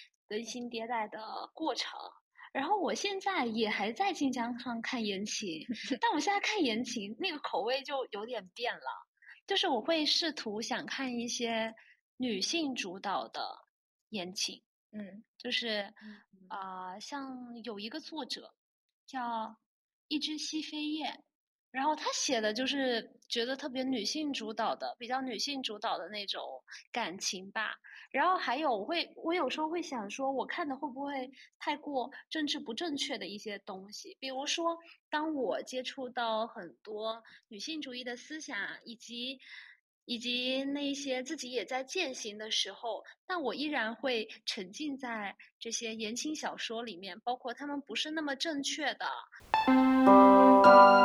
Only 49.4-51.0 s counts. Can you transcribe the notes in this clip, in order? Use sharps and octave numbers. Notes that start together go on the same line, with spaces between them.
A5
C4
G3
G3 B3 F6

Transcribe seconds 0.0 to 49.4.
更新迭代的过程。然后我现在也还在晋江上看言情，但我现在看言情那个口味就有点变了，就是我会试图想看一些女性主导的言情，嗯，就是啊，像有一个作者叫一只西飞燕。然后他写的就是觉得特别女性主导的，比较女性主导的那种感情吧。然后还有，我会我有时候会想说，我看的会不会太过政治不正确的一些东西？比如说，当我接触到很多女性主义的思想，以及以及那些自己也在践行的时候，但我依然会沉浸在这些言情小说里面，包括他们不是那么正确的，